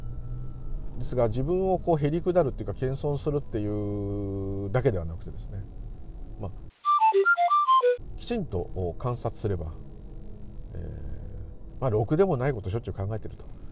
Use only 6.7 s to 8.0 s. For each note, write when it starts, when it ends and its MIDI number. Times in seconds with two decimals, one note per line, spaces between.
6.85 6.97 86
7.00 7.12 81
7.13 7.23 67
7.25 7.33 89
7.37 7.49 77
7.49 7.66 86
7.67 7.81 84
7.82 7.90 71